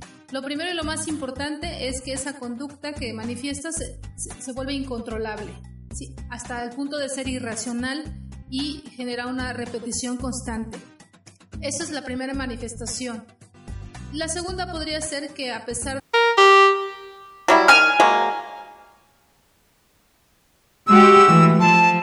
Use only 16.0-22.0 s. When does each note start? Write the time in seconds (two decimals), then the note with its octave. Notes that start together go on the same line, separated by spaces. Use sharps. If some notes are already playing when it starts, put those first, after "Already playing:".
16.14 A#4
16.38 G4
17.48 F#3 G3 E4
17.68 D#3 G#5 F6
18.00 F#3 G#3 A#3
20.88 G#3 F#4 G4 E6
21.28 E3 A3
21.60 F3 A5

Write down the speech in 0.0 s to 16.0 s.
Lo primero y lo más importante es que esa conducta que manifiestas se, vuelve incontrolable, ¿sí? hasta el punto de ser irracional y genera una repetición constante. Esa es la primera manifestación. La segunda podría ser que a pesar